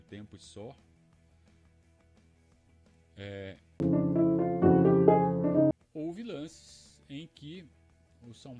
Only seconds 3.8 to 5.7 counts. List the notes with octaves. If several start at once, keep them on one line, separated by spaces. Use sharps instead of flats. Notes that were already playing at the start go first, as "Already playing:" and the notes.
Already playing: F2 C#3 E3
D4
E4
F4
F2 C#3 E3 F#4
G4
G#4
D4
C#3 D#4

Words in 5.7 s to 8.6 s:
houve lances em que o São